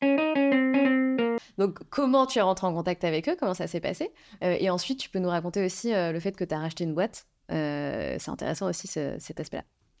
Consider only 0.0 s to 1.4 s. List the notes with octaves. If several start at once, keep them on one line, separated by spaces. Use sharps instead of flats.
C#4
D#4
C#4
C4
C#4
C4
A#3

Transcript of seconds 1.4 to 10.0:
Donc, comment tu es rentré en contact avec eux? Comment ça s'est passé? Et ensuite, tu peux nous raconter aussi le fait que tu as racheté une boîte. Euh, c'est intéressant aussi ce- cet aspect-là.